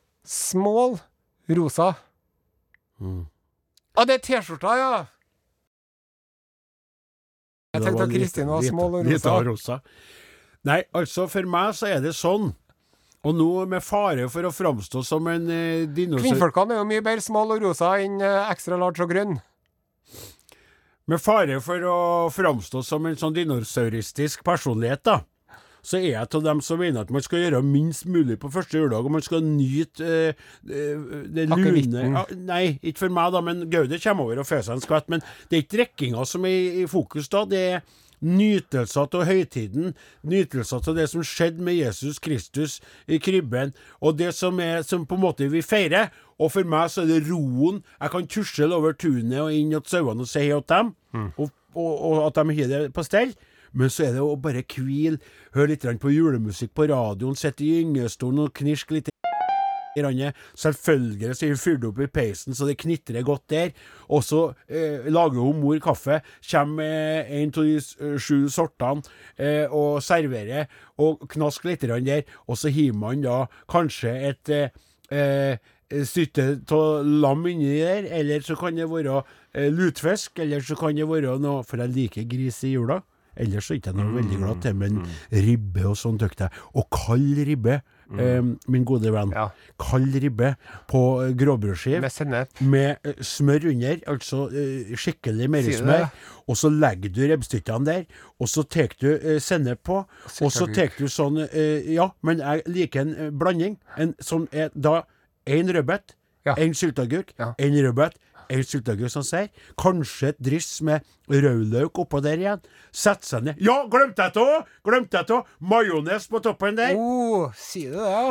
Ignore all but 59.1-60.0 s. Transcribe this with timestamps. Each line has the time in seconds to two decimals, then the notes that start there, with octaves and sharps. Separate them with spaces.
59.24 F5
59.32 G#5
59.41 F#5
59.49 G5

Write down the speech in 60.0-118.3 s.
Selvfølgelig så er vi fyrt opp i peisen så det knitrer godt der. Og så eh, lager hun mor kaffe, kommer en av de eh, sju sortene eh, og serverer, og knasker litt der. Og så hiver man da kanskje et eh, eh, stytte av lam inni der, eller så kan det være lutfisk, eller så kan det være noe For jeg liker gris i jula. Ellers er ikke jeg noe veldig glad til, men ribbe og sånn tøkte jeg. Og kald ribbe, eh, min gode venn. Ja. Kald ribbe på eh, gråbrødskive Med sennep. med eh, smør under, altså skikkelig du Og så legger du ribbestykkene der, og så tar du sennep på. Og så tar du sånn Ja, men jeg liker en blanding. En som er da én rødbet, Ja. én Ja. rødbet, én sylteagurk som sier. Kanskje et dryss med rødløk oppå der igjen. Sett seg ned. Ja, glemte jeg det òg! Glemte jeg det òg! Majones på toppen der. Oh, sier du det, ja?